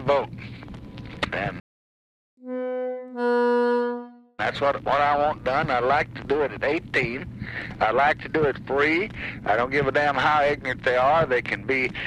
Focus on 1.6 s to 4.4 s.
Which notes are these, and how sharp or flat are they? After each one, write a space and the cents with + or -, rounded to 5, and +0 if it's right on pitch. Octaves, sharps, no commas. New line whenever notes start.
B3 +40
B3 -40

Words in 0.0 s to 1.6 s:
vote. And